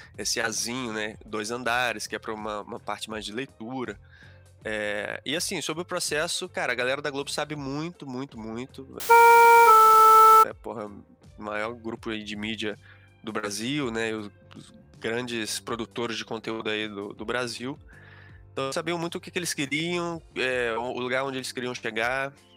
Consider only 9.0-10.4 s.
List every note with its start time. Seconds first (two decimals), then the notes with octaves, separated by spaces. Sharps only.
9.10 A#4
9.67 A4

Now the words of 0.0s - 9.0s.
esse azinho, né? Dois andares, que é para uma, uma parte mais de leitura. É, e assim, sobre o processo, cara, a galera da Globo sabe muito, muito, muito.